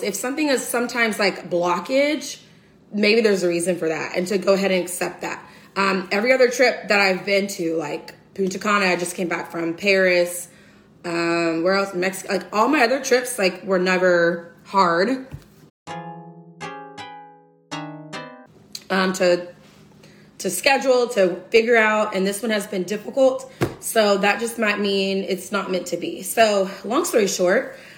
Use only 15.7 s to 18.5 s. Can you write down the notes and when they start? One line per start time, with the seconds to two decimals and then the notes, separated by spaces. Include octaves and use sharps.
15.87 E3 F3 F4 G#4
16.61 C#4 G4 G#4 C5
16.98 G#4 B4 G5
17.71 D#3 D4 E5 G#5 A#5
18.13 B3 C4 C5 D5 D#5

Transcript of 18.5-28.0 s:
um, to to schedule to figure out, and this one has been difficult. So that just might mean it's not meant to be. So, long story short,